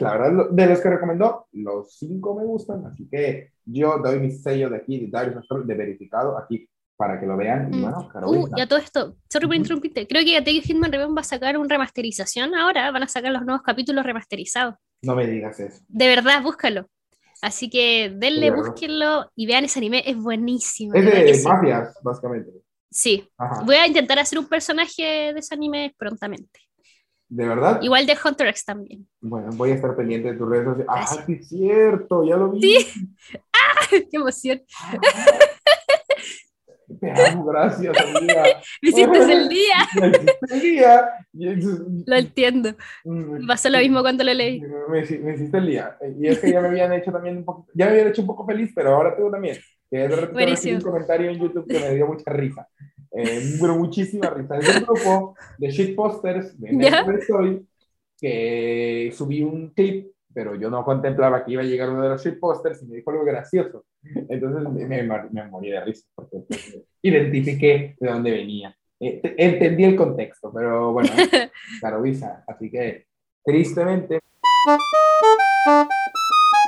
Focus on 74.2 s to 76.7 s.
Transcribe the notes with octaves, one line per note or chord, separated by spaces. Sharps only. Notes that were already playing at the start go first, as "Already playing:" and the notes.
B5
D4
D6
D#5
A4
G5
D4
G5
E6
D#6
G#5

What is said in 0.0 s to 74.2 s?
la verdad, de los que recomendó, los cinco me gustan, así que yo doy mi sello de aquí, de de verificado, aquí para que lo vean. Y Mm. bueno, Uh, Karuisa. y a todo esto, sorry por interrumpirte. Creo que Attack Hitman Reborn va a sacar una remasterización ahora. Van a sacar los nuevos capítulos remasterizados. No me digas eso. De verdad, búscalo. Así que denle, búsquenlo y vean ese anime. Es buenísimo. Es de sí. mafias, básicamente. Sí, Ajá. voy a intentar hacer un personaje de ese anime prontamente. ¿De verdad? Igual de Hunter X también. Bueno, voy a estar pendiente de tus redes sociales. Ah, sí, es cierto, ya lo vi. Sí. ¡Qué emoción! Te amo, gracias, amiga. Me hiciste el día. Me hiciste el día. Lo entiendo. Me pasó lo mismo cuando lo leí. Me, me, hiciste el día. Y es que ya me habían hecho también un poco, ya me habían hecho un poco feliz, pero ahora tú también. Que de repente un comentario en YouTube que me dio mucha risa. Eh, pero muchísima risa. Es un grupo de shitposters de Netflix hoy que subí un clip pero yo no contemplaba que iba a llegar uno de los shitposters y me dijo algo gracioso. Entonces me, me, morí de risa porque pues, identifiqué de dónde venía. Eh, entendí el contexto, pero bueno, claro, Visa. Así que tristemente,